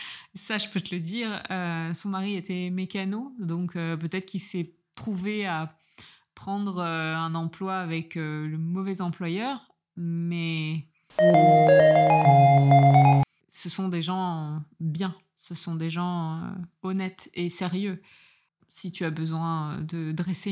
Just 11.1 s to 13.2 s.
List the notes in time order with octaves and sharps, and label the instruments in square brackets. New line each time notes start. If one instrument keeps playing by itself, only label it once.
[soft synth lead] F3 [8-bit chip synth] D#5
[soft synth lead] D#3 [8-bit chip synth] F5
[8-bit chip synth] C#5
D#5
F5
G#5
[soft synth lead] C#3 [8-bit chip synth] F5
[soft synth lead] C#3
[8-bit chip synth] F5
F5
F#5
G#5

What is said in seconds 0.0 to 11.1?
Ça, je peux te le dire. son mari était mécano, donc peut-être qu'il s'est trouvé à prendre euh, un emploi avec euh, le mauvais employeur, mais